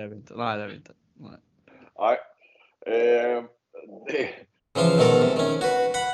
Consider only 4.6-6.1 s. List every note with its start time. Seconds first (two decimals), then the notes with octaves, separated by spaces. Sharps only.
4.76 C#3 E3 F3 F4
4.98 B2 D#3 G#3 A4 A#4
5.21 C3
5.36 D#3 C#4
5.61 F#4 B4
5.94 F#5 B5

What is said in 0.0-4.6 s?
är vi inte. Nej, det är vi inte. Nej. Nej, Eh, det,